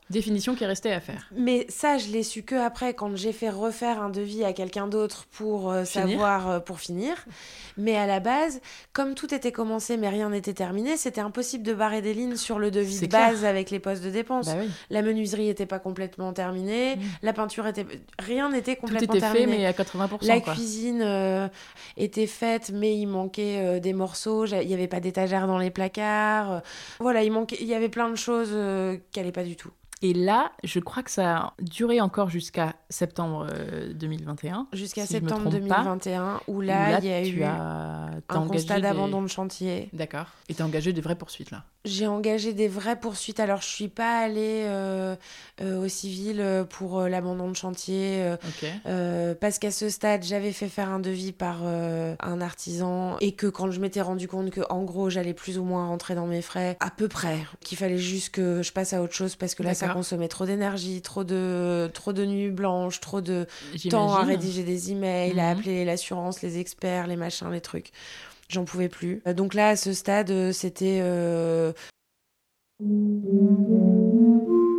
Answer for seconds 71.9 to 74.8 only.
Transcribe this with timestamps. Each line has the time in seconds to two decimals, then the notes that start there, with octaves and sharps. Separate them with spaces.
72.80 G#3
73.24 G3 G#3
73.67 F#3 A3
74.08 A#3
74.46 F4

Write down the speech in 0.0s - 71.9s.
Définition qui restait à faire. Mais ça, je l'ai su que après, quand j'ai fait refaire un devis à quelqu'un d'autre pour euh, savoir, pour finir. Mais à la base, comme tout était commencé, mais rien n'était terminé, c'était impossible de barrer des lignes sur le devis de base avec les postes de dépenses. Bah la menuiserie n'était pas complètement terminée, mmh. la peinture était... Rien n'était complètement tout était terminé. fait, mais à 80%. La cuisine était faite mais il manquait euh, des morceaux. Il n'y avait pas d'étagère dans les placards. Euh, voilà, il, manquait, il y avait plein de choses euh, qui n'allaient pas du tout. Et là, je crois que ça a duré encore jusqu'à septembre 2021. Jusqu'à septembre 2021, où là, il y a eu un constat d'abandon de chantier. D'accord. Et tu as engagé des vraies poursuites là j'ai engagé des vraies poursuites. Alors, je suis pas allée euh, euh, au civil euh, pour l'abandon de chantier. parce qu'à ce stade, j'avais fait faire un devis par un artisan et que quand je m'étais rendu compte que, en gros, j'allais plus ou moins rentrer dans mes frais, à peu près, qu'il fallait juste que je passe à autre chose parce que là, ça consommait trop d'énergie, trop de, trop de nuits blanches, trop de temps à rédiger des emails, à mhm. appeler l'assurance, les experts, les machins, les trucs. J'en pouvais plus. Euh, donc là, à ce stade, euh, c'était euh,